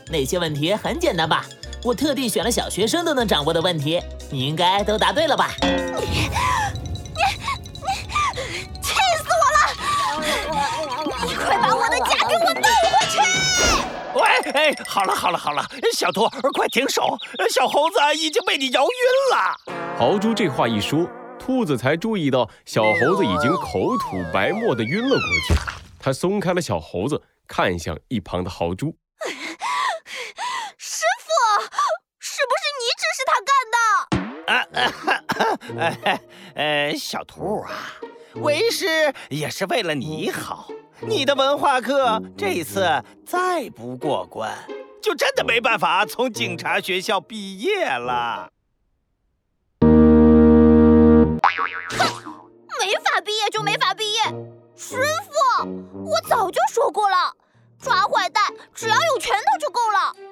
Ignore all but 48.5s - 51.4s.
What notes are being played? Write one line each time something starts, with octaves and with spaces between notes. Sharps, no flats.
D#2 A#3